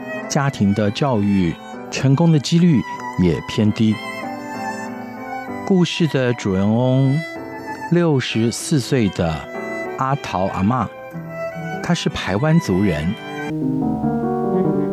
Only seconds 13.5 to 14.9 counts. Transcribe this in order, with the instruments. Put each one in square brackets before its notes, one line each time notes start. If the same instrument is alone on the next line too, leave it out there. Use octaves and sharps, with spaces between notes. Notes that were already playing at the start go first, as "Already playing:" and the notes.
Already playing: [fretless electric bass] D#3
[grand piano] C3
D2
[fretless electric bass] D3 [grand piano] A#3
[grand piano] F#4
G3
[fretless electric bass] F#3
[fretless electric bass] D#3 [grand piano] G3
[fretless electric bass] D3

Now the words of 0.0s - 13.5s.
家庭的教育成功的几率也偏低。故事的主人翁，六十四岁的阿桃阿嬷。她是台湾族人，